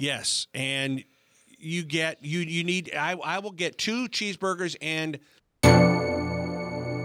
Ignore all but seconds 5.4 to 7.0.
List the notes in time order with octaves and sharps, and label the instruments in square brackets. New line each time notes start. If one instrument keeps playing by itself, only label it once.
[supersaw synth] F2 B2 D4 C#7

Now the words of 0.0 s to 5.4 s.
yes and you get you you need i i will get two cheeseburgers and